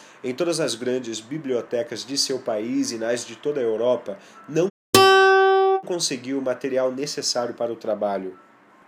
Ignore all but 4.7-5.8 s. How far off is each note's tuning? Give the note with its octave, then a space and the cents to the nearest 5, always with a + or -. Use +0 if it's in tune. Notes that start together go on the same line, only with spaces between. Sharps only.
G4 -35